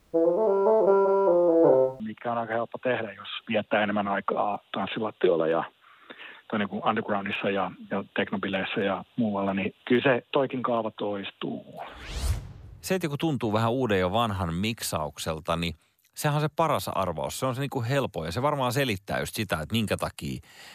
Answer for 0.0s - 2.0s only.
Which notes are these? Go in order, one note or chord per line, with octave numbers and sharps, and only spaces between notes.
E3
F3
A3
G3
A3
F3
G3
G3
F3
E3
D3
C3